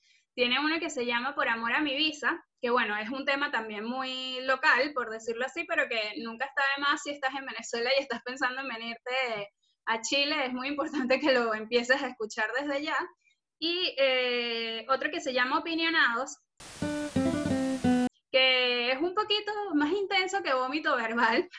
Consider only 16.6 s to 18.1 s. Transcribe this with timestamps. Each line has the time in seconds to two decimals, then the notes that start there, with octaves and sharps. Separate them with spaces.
16.82 D4
17.16 C4
17.25 E4
17.33 D4
17.45 D4
17.50 C4
17.84 B3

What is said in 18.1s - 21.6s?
que es un poquito más intenso que vómito verbal.